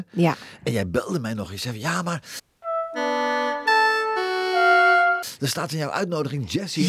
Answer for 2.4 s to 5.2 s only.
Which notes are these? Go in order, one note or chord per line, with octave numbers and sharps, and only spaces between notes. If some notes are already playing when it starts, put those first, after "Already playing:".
E5
B3 D4
A4 A5
F#4
F5